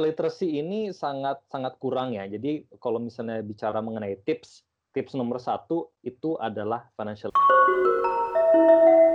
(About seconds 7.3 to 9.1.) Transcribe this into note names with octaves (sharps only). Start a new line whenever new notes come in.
C#6
C5
F#4
A#4
A#5
E5
E4
E5
F#5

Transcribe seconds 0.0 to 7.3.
literacy ini sangat sangat kurang ya. Jadi kalau misalnya bicara mengenai tips, tips nomor satu itu adalah financial